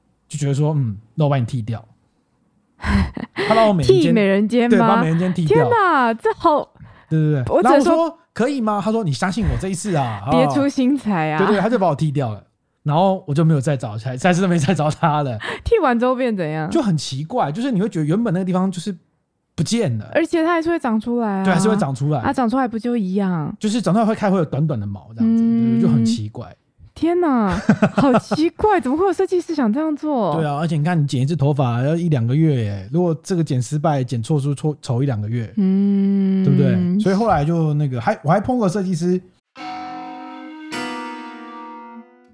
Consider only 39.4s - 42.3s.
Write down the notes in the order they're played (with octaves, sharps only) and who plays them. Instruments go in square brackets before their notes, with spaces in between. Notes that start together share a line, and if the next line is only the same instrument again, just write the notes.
[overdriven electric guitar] C4 F#5 [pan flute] D#4
[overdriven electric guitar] A#3 [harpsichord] B3 F4 B4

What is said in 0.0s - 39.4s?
就觉得说，嗯，那我把你剃掉。他把我美剃美人尖吗？对，把美人尖剃掉。天哪，这好，对对对。我然后我说可以吗？他说你相信我这一次 啊，别出心裁啊。对，对对，他就把我剃掉了。然后我就没有再找，下下次都没再找他了。剃完之后变怎样？就很奇怪，就是你会觉得原本那个地方就是。不见了，而且它还是会长出来啊！对，还是会长出来。啊，长出来不就一样？就是长出来会开，会有短短的毛这样子，嗯、就很奇怪。天哪，好奇怪，怎么会有设计师想这样做？对啊，而且你看，你剪一次头发要一两个月耶，如果这个剪失败，剪错出错丑一两个月，嗯，对不对？所以后来就那个，还我还碰过设计师，